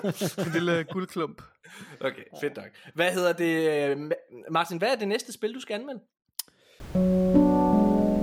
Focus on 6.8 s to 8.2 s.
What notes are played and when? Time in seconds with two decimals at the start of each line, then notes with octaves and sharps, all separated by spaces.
6.95 F#3
7.34 B3 D4
7.73 G#3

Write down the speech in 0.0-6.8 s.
En lille guldklump. Okay, fedt nok. Hvad hedder det, øh, Ma- Martin, hvad er det næste spil, du skal anmelde?